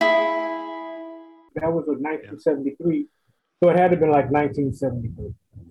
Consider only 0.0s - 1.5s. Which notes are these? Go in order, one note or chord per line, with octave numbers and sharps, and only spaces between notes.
E4 G#4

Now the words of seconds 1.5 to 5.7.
That was in 1973, yeah. so it had to be like 1973.